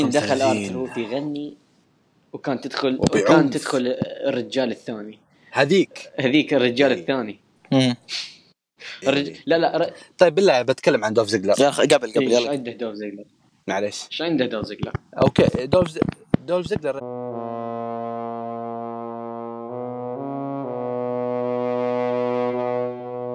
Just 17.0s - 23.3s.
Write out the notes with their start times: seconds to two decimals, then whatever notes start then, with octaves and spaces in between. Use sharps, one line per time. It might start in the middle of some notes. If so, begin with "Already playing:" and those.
Already playing: B2
17.31 A#2
19.69 B2
20.16 C#3
20.64 B2
22.53 B2
23.00 B2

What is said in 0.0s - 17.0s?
رقم دخل 30. R-Truth يغني وكان تدخل. وكان تدخل الرجال الثاني. هذيك. هذيك الرجال إيه. الثاني. مم. الرج... لا لا ر... طيب بالله بتكلم عن دولف زيجلر. يا أخي قبل قبل إيش يلا. عنده دولف زيجلر؟ معليش. إيش عنده دولف زيجلر؟ okay دولف ز- دولف زيجلر